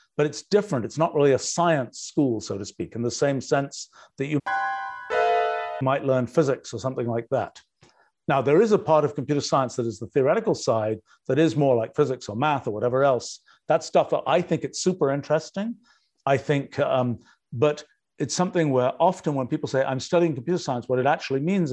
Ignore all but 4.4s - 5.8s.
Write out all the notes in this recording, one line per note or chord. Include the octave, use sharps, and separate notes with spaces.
G5 B5 C6 F#6 G#6
A4 B4 D#5 F5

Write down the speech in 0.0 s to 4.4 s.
but it's different. It's not really a science school, so to speak, in the same sense that you